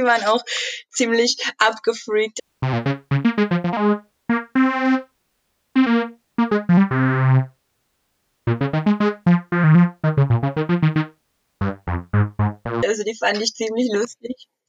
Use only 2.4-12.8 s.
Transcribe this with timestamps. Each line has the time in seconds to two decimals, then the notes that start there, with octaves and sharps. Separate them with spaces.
2.62 C3
2.73 A#2
2.86 C#3
3.11 C#3
3.25 A#3
3.38 G#3
3.51 F3
3.64 F3
3.73 A#3
3.77 G#3
4.29 A#3
4.55 C4
5.76 C4
5.86 A#3
6.38 A#3
6.51 G#3
6.69 F3
6.77 G3
6.91 C3
8.47 A#2
8.61 C#3
8.73 D#3
8.86 G#3
9.00 G#3
9.26 F3
9.52 F3
9.64 D#3
9.75 F3
10.04 D#3
10.17 C#3
10.30 A#2
10.43 C#3
10.56 D#3
10.69 F3
10.82 D#3
10.96 D#3
11.61 G2
11.87 F2
12.13 G#2
12.39 G#2
12.65 A#2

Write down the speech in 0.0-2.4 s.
waren auch ziemlich abgefreakt.